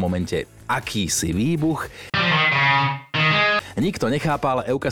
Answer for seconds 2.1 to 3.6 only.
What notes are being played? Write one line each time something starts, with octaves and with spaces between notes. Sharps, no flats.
G3
F3
D#3
C#3
D#3
G#3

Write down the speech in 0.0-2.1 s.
momente akýsi výbuch.